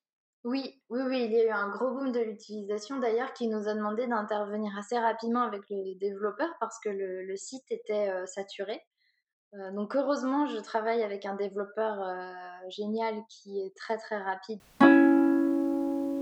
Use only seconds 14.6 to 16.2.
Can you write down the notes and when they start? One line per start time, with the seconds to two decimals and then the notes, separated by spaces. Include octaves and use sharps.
14.80 C#4 E4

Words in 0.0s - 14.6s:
Oui, oui, oui, il y a eu un gros boom de l'utilisation d'ailleurs qui nous a demandé d'intervenir assez rapidement avec les développeurs parce que le, site était euh, saturé. Euh, donc heureusement, je travaille avec un développeur euh, génial qui est très très rapide